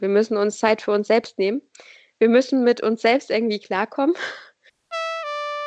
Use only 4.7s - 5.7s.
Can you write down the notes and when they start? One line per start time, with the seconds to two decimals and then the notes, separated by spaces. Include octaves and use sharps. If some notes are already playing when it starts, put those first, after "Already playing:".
4.92 E5
5.23 D5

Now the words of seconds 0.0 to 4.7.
Wir müssen uns Zeit für uns selbst nehmen. Wir müssen mit uns selbst irgendwie klarkommen.